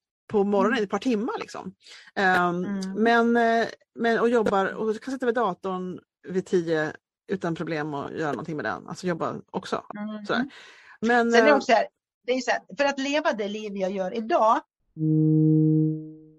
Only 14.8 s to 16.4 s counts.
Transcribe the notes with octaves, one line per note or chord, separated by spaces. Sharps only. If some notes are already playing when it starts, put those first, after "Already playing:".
D#3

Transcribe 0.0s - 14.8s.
på morgonen i mm. ett par timmar. Liksom. Um, mm. men, eh, men, och jobbar och kan sitta vid datorn vid tio utan problem att göra någonting med den. Alltså jobba också. Mm. Men, Sen är det eh, också här, det är så här, för att leva det liv jag gör idag